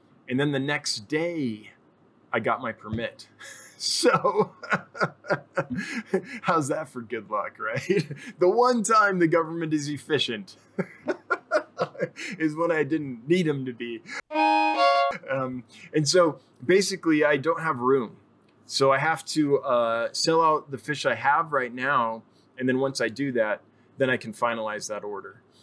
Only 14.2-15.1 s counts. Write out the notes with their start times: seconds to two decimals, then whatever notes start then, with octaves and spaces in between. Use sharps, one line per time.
14.32 D#4 G#5
14.76 C#5 F5